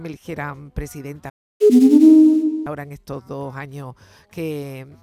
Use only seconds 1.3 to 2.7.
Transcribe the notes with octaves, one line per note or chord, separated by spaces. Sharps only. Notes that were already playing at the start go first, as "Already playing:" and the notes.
G#4
B3
C4
D4
D#4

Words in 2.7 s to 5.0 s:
ahora en estos dos años que,